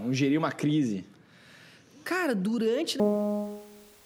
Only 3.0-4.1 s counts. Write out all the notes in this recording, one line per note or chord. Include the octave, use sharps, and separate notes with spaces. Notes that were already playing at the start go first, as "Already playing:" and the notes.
Already playing: G#3